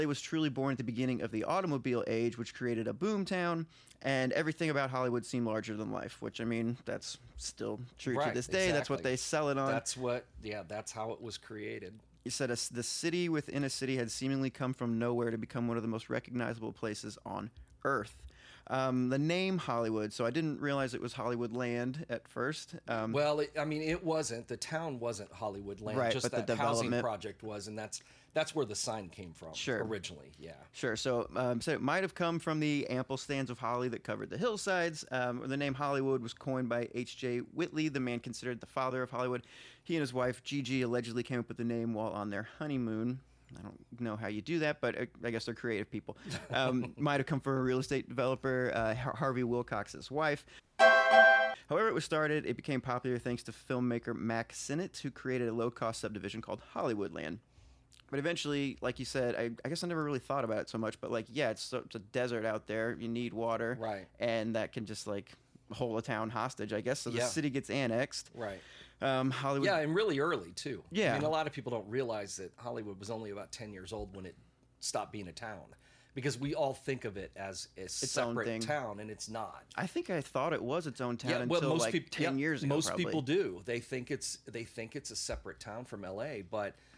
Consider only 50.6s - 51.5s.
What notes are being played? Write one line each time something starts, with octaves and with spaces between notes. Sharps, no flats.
C5 E5 G5 C#6
C5 E5 G5 C#6